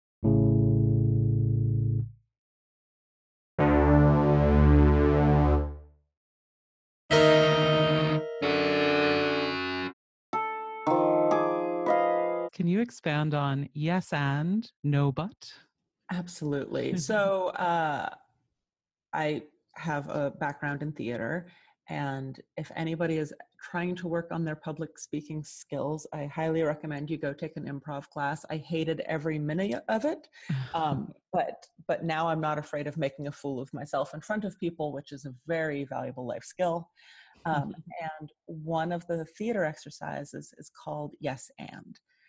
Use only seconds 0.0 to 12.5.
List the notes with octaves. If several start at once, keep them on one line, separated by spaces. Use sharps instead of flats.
A1 A2 C#3
D2 D3
D2 D#3 D#4 A#4 D#5 E5
D3 C#4 F#4
A4
D#3 F3
G#4 D6
B4 D#5 F5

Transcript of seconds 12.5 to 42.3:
Can you expand on yes and no but? Absolutely. so uh, I have a background in theater, and if anybody is trying to work on their public speaking skills, I highly recommend you go take an improv class. I hated every minute of it, um, but but now I'm not afraid of making a fool of myself in front of people, which is a very valuable life skill. Um, mm-hmm. and one of the theater exercises is called Yes and.